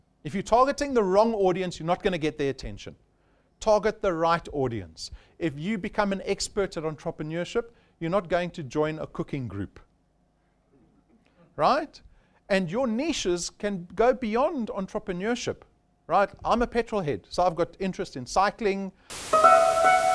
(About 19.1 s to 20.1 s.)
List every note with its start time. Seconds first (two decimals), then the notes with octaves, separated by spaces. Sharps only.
19.33 D#5
19.43 E5 F#5
19.84 E5 F#5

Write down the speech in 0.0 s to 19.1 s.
If you're targeting the wrong audience, you're not going to get their attention. Target the right audience. If you become an expert at entrepreneurship, you're not going to join a cooking group. Right? And your niches can go beyond entrepreneurship. Right? I'm a petrol head, so I've got interest in cycling